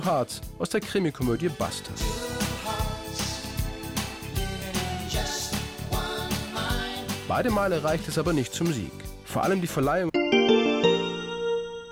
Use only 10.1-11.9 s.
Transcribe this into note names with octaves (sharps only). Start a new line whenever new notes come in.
D4 F4
A#3 G4
A#3 A4
D4
F3 A#4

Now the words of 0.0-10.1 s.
Hearts aus der Krimikomödie Busters. Beide Male reicht es aber nicht zum Sieg. Vor allem die Verleihung